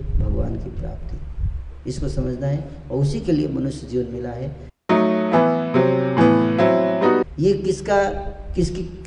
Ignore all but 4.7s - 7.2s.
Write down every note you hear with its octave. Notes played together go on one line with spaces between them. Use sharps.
F#3 A3 D#4
E3 B3 E4
C3 F#3 C4
A2 E3 B3
F#3 C4 E4
G3 B3 D#4 F#4